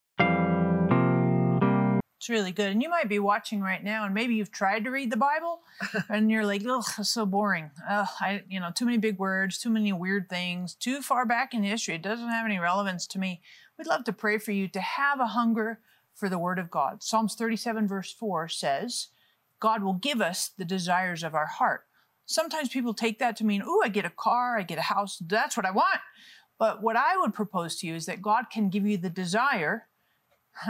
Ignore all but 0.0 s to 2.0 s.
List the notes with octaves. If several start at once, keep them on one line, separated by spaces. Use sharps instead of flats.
F2 C3 E3 G3 F5
C3 F3 A#3
C3 G3 A#3